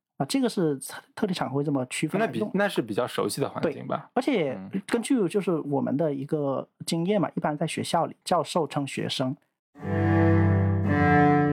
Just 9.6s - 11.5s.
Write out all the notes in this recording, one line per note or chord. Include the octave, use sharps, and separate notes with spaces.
G2 D3 E3
F2 D3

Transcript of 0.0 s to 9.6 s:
啊，这个是特特定场合会这么区分那比。那是比较熟悉的环境吧？而且嗯根据就是我们的一个经验嘛，一般在学校里，教授称学生，